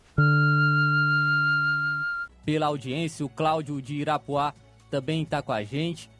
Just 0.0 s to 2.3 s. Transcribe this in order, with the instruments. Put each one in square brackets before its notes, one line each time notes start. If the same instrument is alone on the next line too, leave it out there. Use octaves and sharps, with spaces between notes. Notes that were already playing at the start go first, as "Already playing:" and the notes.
[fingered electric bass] D3 [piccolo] F6